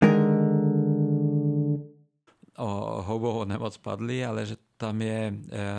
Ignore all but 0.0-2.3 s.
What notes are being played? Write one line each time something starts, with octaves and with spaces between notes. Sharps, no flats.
D3 D#3 G#3 A#4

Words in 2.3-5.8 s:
o houbovou nemoc padly, ale že tam je